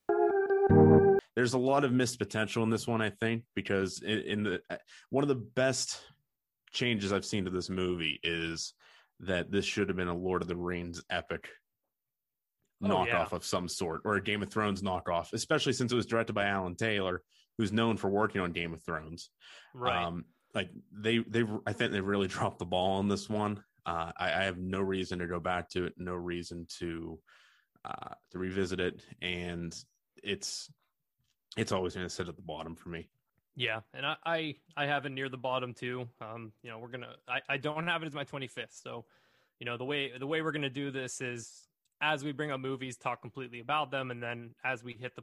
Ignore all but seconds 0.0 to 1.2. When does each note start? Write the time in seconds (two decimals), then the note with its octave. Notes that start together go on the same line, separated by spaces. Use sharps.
0.09 F4 G#4
0.30 G4
0.50 G4
0.70 G2 D#3 A#3 G4